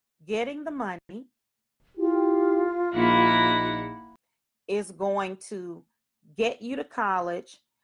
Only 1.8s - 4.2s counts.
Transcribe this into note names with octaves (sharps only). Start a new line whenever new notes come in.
E4 F4 G4
A#1 A#3 D#4 E4 F#5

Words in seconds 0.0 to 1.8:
getting the money